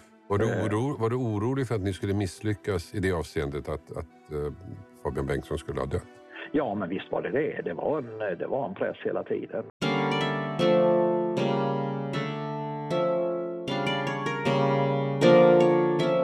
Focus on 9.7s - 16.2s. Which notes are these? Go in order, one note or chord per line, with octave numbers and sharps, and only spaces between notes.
D3 G3 A#3 C#4 F5
D5
E5
F3 A3 D4 E5
C#3 G3 A#3
D3 A3 D4 E5
F3 C#4 E5
C#3 G3 D4 F5
D5
C#5
A#4
C#3 G3 A#3
D3 F3 A#3 D4 A#4
C#5
F3 C#4 E5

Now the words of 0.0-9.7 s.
Var, du eh. oro, var du orolig för att ni skulle misslyckas i det avseendet att, att uh, Fabian Bengtsson skulle ha dött? Ja, men visst var det det. Det var en, det var en press hela tiden.